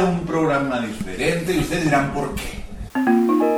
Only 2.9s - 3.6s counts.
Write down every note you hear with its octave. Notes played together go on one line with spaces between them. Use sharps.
C4
A#3 F4
D#4
A#4 D#5 G#5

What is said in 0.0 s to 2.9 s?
un programa diferente. Y ustedes dirán, ¿por qué?